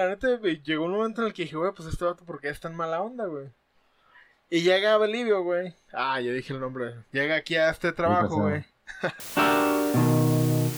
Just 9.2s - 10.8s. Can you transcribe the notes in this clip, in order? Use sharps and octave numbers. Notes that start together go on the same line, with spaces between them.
D4 F#4 G4 A#4 E5
B2 D#3